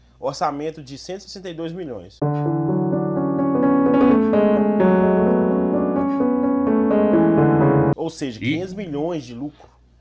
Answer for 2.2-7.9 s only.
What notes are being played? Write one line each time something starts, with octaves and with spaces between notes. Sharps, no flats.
D3
E3
F#3
D4
C#4
C#4
B3
C#4
B3
C#4
B3
A3
G#3
G#3
F#3
G#3
A3
B3
C#4
D4
C#4
B3
C#4
A3
G#3
E3
D3
C#3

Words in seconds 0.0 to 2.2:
Orçamento de 162 milhões.